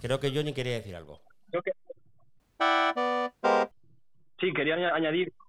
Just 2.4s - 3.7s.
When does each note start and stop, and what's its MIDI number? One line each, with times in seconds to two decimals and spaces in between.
2.60 2.90 64
2.60 2.90 74
2.60 2.90 76
2.60 2.90 78
2.60 2.90 79
2.96 3.26 59
2.96 3.26 74
3.44 3.62 56
3.44 3.62 59
3.44 3.62 67
3.44 3.62 70
3.44 3.62 72
3.44 3.62 77